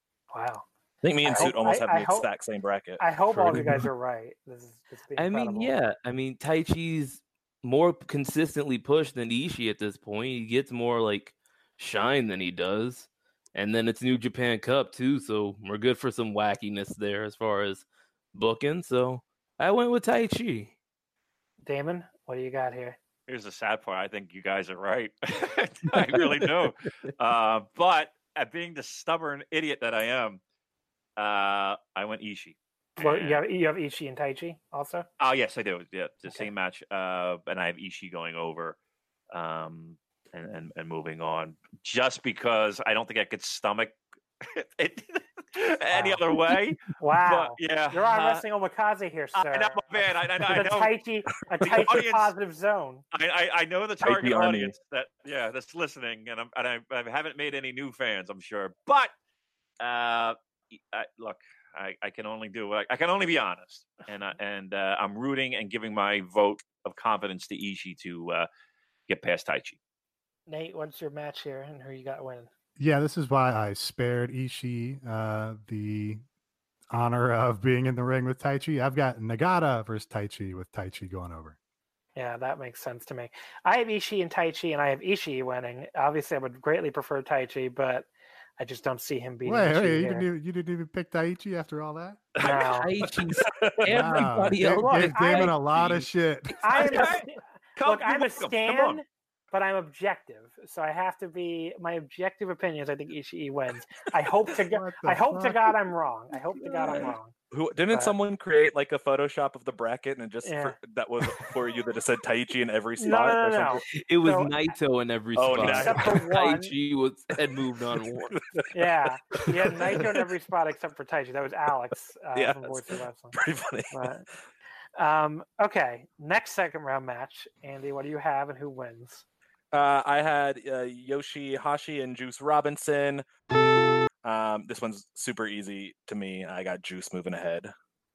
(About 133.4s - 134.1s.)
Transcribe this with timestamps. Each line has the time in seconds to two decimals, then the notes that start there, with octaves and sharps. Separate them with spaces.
133.51 C3 A4
133.76 F4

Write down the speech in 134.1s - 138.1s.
Um, this one's super easy to me. I got Juice moving ahead.